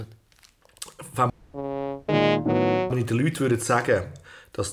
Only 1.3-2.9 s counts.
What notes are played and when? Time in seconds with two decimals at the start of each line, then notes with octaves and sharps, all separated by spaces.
1.54 C#3
2.08 A#2 D#3 G#3
2.46 A2 D#3 F#3 B3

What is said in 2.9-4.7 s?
man den Leuten würde sagen, dass